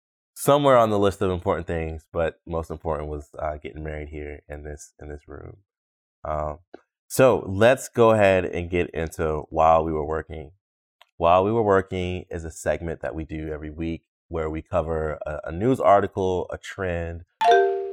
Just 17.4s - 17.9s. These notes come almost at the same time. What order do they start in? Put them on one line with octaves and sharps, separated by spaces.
A5 F5 A#4 G4